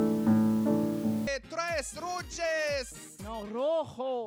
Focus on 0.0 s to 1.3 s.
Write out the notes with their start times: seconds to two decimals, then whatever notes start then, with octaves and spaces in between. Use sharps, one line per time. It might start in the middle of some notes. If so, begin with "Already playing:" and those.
Already playing: A2 E3 A3 D4
0.27 A2
0.66 E3 A3 D4
1.04 A2